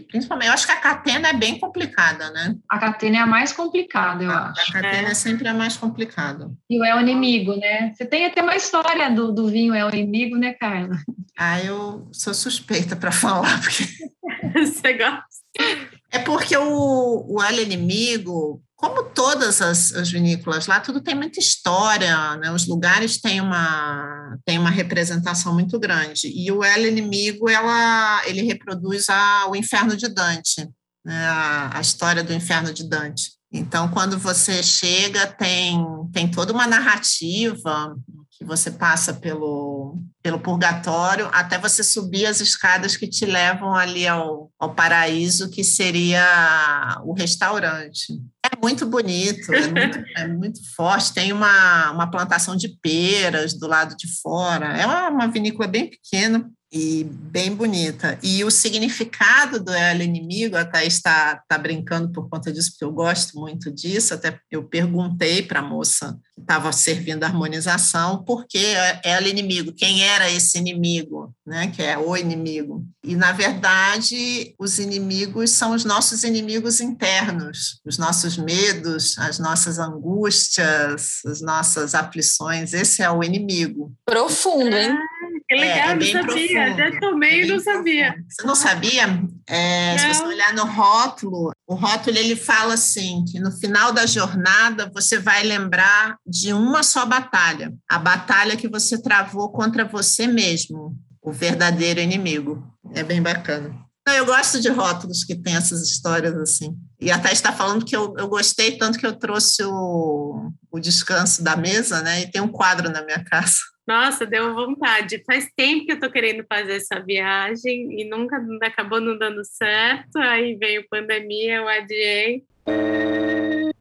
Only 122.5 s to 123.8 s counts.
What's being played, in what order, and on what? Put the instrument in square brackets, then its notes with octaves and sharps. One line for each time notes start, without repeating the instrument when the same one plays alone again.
[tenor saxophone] A2 [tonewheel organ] D#4 A#6